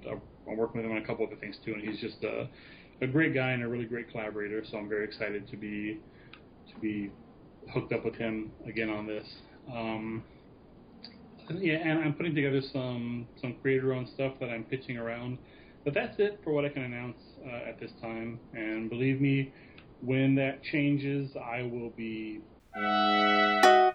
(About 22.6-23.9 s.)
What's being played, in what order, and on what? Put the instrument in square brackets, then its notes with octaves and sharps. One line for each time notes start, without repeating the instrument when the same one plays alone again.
[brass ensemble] G#2 E5 F#5
[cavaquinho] F#4 D#5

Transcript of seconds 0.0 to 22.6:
I'm working with him on a couple other things too. And he's just a, a great guy and a really great collaborator. So I'm very excited to be to be hooked up with him again on this. Um, yeah, and I'm putting together some some creator-owned stuff that I'm pitching around. But that's it for what I can announce uh, at this time. And believe me, when that changes, I will be